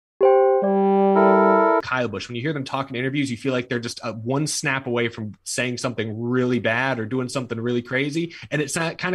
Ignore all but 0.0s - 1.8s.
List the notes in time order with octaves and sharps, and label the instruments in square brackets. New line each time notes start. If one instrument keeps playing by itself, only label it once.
[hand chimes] G4 C5 G5
[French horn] G3 [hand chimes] D5
[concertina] E4 A4 A#4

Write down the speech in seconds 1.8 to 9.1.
Kyle Busch. When you hear them talk in interviews, you feel like they're just uh one snap away from saying something really bad or doing something really crazy, and it's not kind